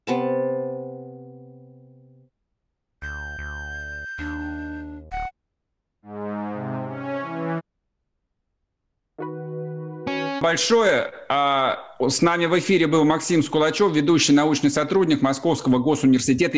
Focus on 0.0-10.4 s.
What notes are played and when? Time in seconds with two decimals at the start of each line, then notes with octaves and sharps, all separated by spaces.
0.07 C3 B3 A5
3.02 D2 G6
3.38 D2
4.18 D#2 D4
5.12 D1 F#5
6.02 G#2
6.53 C3
6.86 C#4
7.21 E3
9.18 D#3 F#4 B4
10.07 C#4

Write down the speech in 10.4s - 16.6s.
большое. А, с нами в эфире был Максим Скулачев, ведущий научный сотрудник Московского госуниверситета